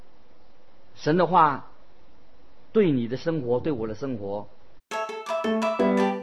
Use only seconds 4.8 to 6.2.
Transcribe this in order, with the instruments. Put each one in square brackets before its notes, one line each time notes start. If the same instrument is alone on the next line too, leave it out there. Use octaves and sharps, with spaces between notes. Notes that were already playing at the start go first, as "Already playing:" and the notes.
[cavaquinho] A4 C#5 E5
A4
E5 B5 D6
[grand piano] A3 [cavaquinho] A4
[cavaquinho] E5 B5 D6
[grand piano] G3 B3 [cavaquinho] E4
[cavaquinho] G4 D5 A5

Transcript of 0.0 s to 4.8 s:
神的话对你的生活，对我的生活